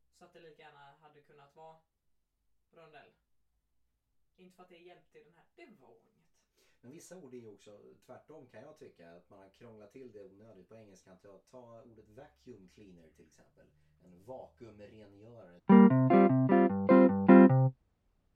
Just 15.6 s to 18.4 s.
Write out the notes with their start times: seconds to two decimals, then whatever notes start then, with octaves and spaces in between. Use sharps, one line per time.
15.69 G3 A#3
15.90 C3
16.10 G3 C4 F4
16.29 C3
16.49 G3 C4 F4
16.70 G2
16.89 G3 C4 F4 C5
17.09 G2
17.29 G3 C4 F4 C5
17.50 C3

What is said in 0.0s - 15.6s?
Så att det lika gärna hade kunnat vara rondell. Inte för att det hjälpte i den här. Det var inget. Men vissa ord är ju också tvärtom kan jag tycka. Att man har krånglat till det onödigt på engelska. Ta, ta ordet vacuum cleaner till exempel. En vakuumrengörare.